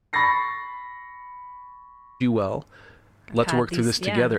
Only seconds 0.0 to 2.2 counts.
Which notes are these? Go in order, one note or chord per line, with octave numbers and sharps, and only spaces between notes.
B5 C#6 A6 A#6 C7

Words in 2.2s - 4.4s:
you well. Let's work through these- this yeah. together.